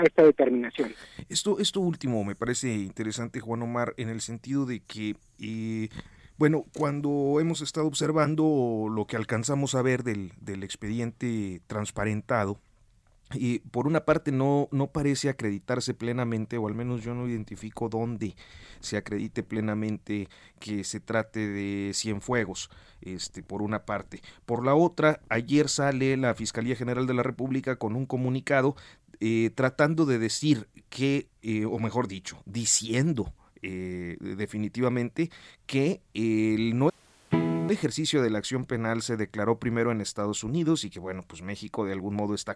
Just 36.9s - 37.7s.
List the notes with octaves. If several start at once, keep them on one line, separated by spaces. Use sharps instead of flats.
E3 B3 E4 G#4